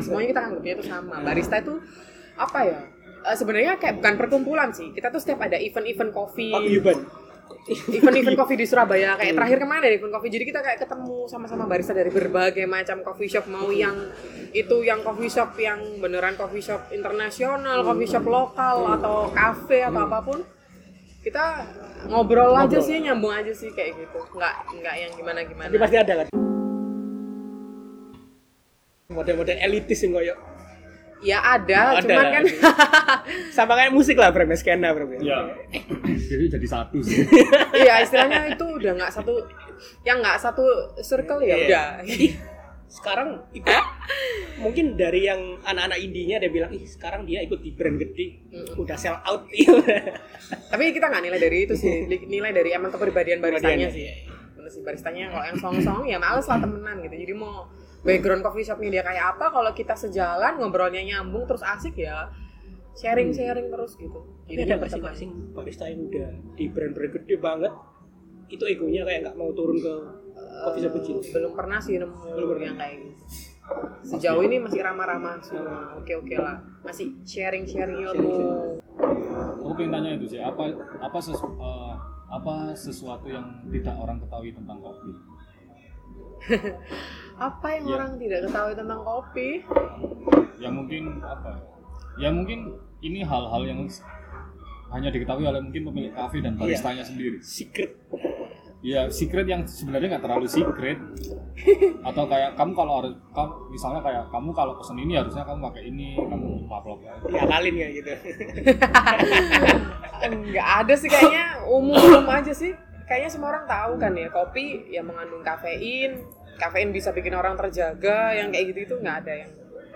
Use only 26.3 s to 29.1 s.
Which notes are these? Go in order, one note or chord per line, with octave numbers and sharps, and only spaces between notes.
G#3 A3 C4 F#4 G#4